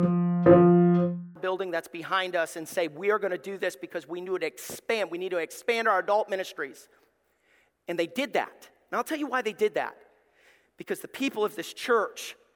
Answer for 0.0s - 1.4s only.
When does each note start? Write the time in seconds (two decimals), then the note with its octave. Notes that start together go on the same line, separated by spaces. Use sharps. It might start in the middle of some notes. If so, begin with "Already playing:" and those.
Already playing: F3
0.46 F3